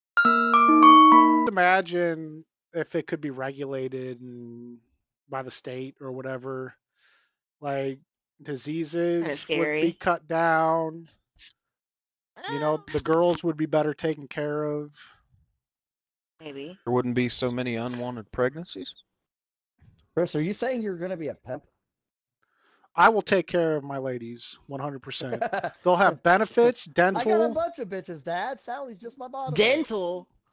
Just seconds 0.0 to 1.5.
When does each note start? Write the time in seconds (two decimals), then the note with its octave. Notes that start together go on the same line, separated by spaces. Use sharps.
0.17 F6
0.25 A#3 E6
0.54 D6
0.69 D#4
0.83 C#6
1.12 A#3 B5